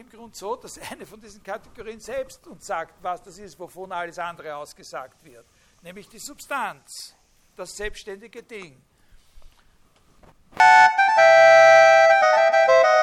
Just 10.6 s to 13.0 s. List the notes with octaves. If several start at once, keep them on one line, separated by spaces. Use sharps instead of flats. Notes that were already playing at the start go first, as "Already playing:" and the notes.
Already playing: F#5 A5
G5
A5
E5 G5
G5
D#5 F#5
A5
E5 G5
E5 G5
C5 E5
D#5 F#5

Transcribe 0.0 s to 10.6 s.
im Grunde so, dass eine von diesen Kategorien selbst uns sagt, was das ist, wovon alles andere ausgesagt wird. Nämlich die Substanz, das selbstständige Ding.